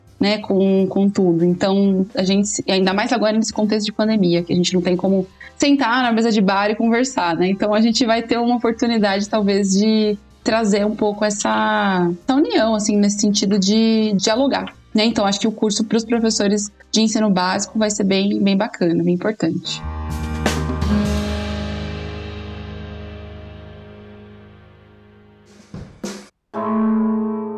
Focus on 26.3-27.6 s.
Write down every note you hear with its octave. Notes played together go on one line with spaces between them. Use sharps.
A2 G#3 A3 E4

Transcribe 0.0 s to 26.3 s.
né, com, com tudo. Então, a gente, ainda mais agora nesse contexto de pandemia, que a gente não tem como sentar na mesa de bar e conversar, né? Então a gente vai ter uma oportunidade, talvez, de trazer um pouco essa, essa união, assim, nesse sentido de dialogar. Né? Então, acho que o curso para os professores de ensino básico vai ser bem, bem bacana, bem importante.